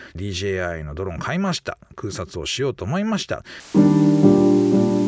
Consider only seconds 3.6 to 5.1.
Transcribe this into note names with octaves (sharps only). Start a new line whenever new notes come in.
D#3 G3 D4
A#2 G3 D4 G4
A#2 G3 D4 G4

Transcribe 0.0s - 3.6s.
DJI のドローン買いました。空撮をしようと思いました。